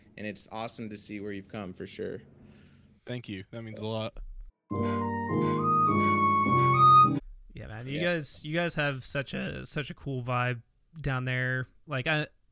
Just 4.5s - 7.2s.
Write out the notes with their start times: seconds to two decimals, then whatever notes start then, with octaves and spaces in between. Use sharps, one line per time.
4.71 G2 G3 A#3 C6
5.00 A#5
5.28 G#2 D#3 A#3 F4 G#4 C6
5.58 D#6
5.87 G2 F3 G#3 C#6
6.16 C#6
6.45 F2 C3 G3 C4 F4 C#6
6.74 D#6
7.04 D#3 G3 C#4